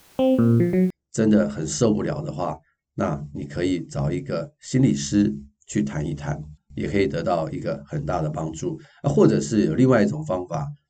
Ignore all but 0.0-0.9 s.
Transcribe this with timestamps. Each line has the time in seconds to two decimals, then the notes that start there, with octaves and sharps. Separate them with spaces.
0.19 C4
0.39 A#2
0.60 F3
0.73 F#3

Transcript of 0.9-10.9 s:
真的很受不了的话，那你可以找一个心理师去谈一谈。也可以得到一个很大的帮助啊，或者是有另外一种方法，